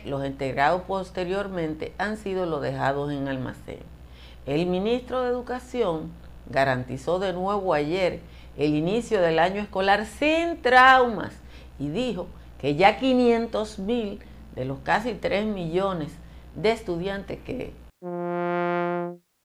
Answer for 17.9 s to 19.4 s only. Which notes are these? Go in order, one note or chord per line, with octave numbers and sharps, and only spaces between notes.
F3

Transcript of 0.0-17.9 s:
los integrados posteriormente han sido los dejados en almacén. El ministro de Educación garantizó de nuevo ayer el inicio del año escolar sin traumas y dijo que ya 500 mil de los casi 3 millones de estudiantes que